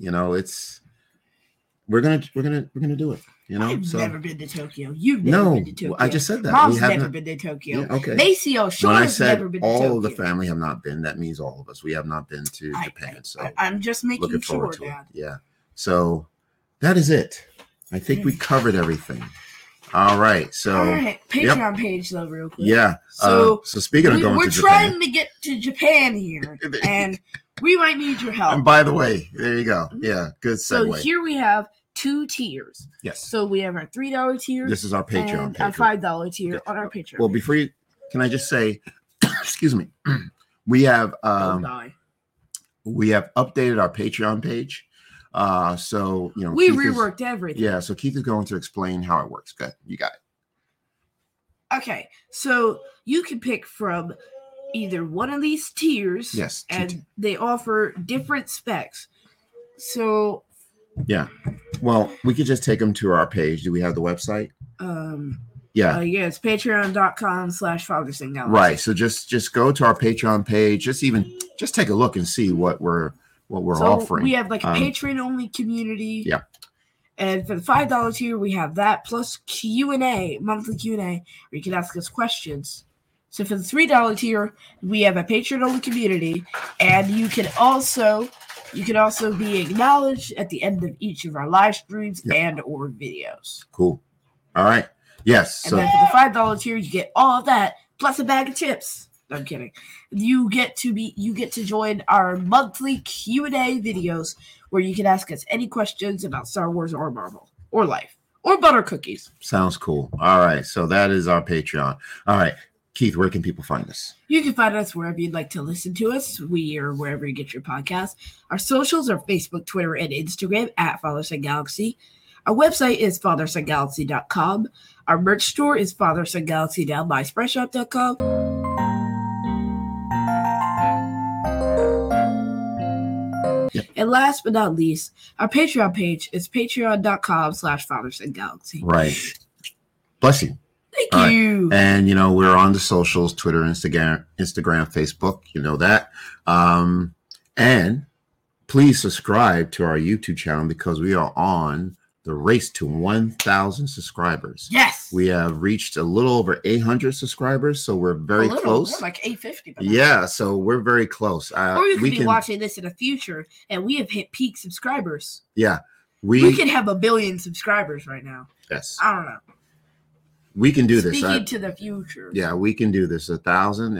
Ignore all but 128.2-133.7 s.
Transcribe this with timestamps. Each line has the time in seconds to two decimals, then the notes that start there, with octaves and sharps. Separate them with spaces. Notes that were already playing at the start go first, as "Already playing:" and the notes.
Already playing: F2 D3 A3 C4 C5 D#5
128.64 C6
128.77 A2 G3 A#3 G5 A#5
129.44 D2 C3 G3 A#3
130.11 A#2 F3 A#3 G5 A#5
130.27 F5 A5
130.44 G5 A#5
130.61 A5 C6
130.77 A2 F3 C4 F5 A5
131.44 C2 C3 F3 C4 D#5 G5
131.61 C5 D#5
131.77 A#4 D5
132.11 A#2 A3 C4 D5 F5
132.77 A2 F3 C4
133.33 F5
133.44 D3 F3 C4 C5 D#5